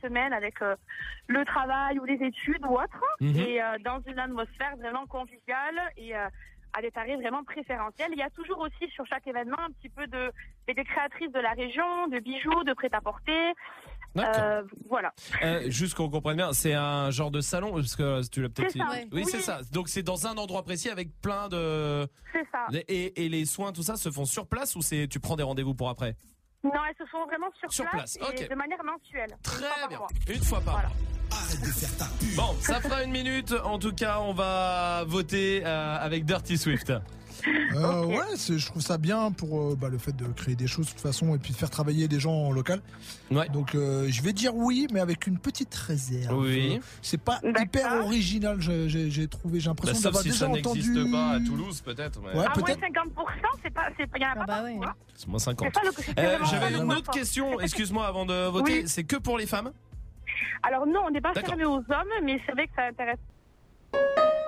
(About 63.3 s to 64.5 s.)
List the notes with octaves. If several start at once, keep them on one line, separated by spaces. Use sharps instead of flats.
C#5
D#5